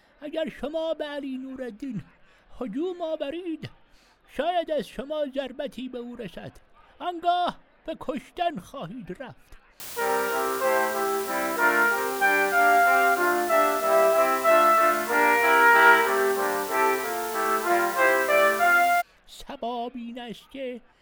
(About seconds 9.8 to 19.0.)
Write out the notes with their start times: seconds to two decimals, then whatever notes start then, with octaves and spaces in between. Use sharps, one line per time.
9.97 G3 C4 G4 A#4
10.29 C4 E4 G4
10.61 A3 E4 G4 C5
10.93 A3 E4 G4
11.25 G3 C4 E4
11.57 A3 D4 F4 A#4
11.89 C4 G4
12.20 G3 D4 G4 G5
12.53 A#3 D4 G4 F5
12.85 C4 G4
13.17 A3 D4 F4
13.48 A#3 D4 G4 E5
13.80 G3 A#3 E4 G4 E5
14.12 C4 E4 G4
14.45 A3 D4 F4 E5
14.77 A3 D4 F4
15.08 A#3 D4 G4 A#4
15.41 C4 E4 G4
15.73 A3 E4 G4
16.04 A3 C4 G4
16.36 G3 A#3 D4 G4 C5
16.68 C4 E4 G4 A4
17.00 A#3 F4 A4
17.32 A3 E4 G4
17.64 G3 A#3 F4
17.96 C4 E4 G4 C5
18.28 A3 E4 G4 D5
18.60 C4 F4 F5